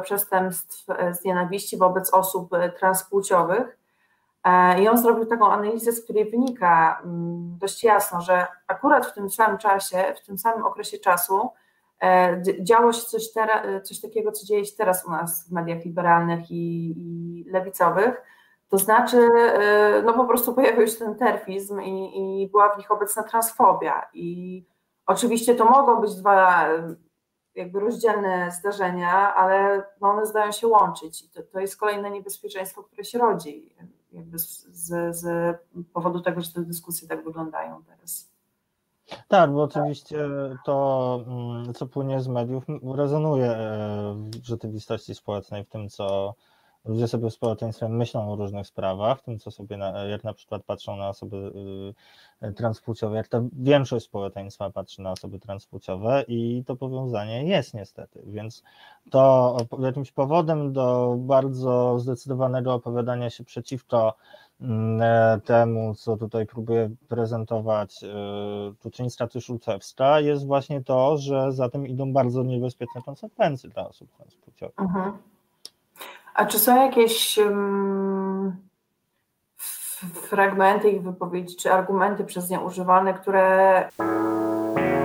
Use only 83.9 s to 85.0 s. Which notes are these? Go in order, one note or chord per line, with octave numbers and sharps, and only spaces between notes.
A2 F#3 A3 E4 G#4
E2 C#3 F#3 C#4